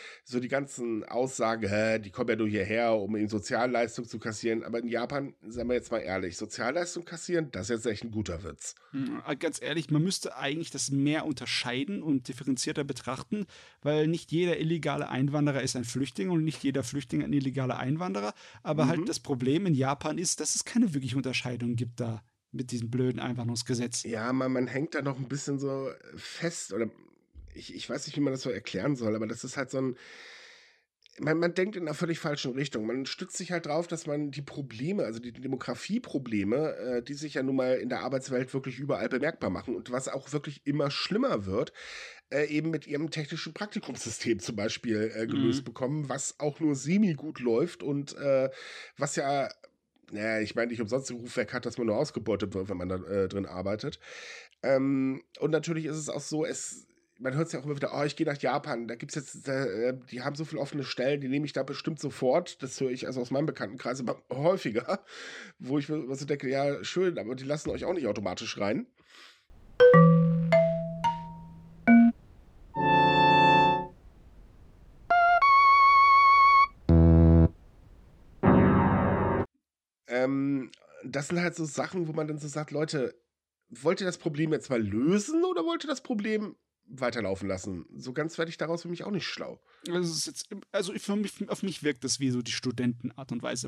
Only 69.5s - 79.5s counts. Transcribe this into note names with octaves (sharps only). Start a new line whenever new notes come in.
B4
E3
E5
A#5
A#3
F2 D3 F#3 C5 A5
F5
C#6
E2
G1 E2 G#2 C3 F#3 G3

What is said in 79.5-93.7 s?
Ähm, das sind halt so Sachen, wo man dann so sagt, Leute, wollt ihr das Problem jetzt mal lösen oder wollt ihr das Problem weiterlaufen lassen. So ganz werde ich daraus für mich auch nicht schlau. Also, jetzt, also für mich, auf mich wirkt das wie so die Studentenart und Weise